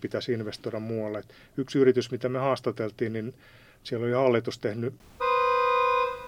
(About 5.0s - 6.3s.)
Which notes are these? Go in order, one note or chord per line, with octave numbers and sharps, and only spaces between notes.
B4 C5 D#6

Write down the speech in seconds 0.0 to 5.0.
pitäisi investoida muualle. Et yksi yritys, mitä me haastateltiin, niin siellä oli hallitus tehnyt